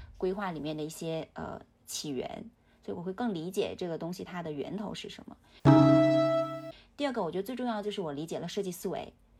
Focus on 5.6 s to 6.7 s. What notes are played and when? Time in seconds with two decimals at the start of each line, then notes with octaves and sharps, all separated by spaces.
5.65 C#3 C#4 D#4 E5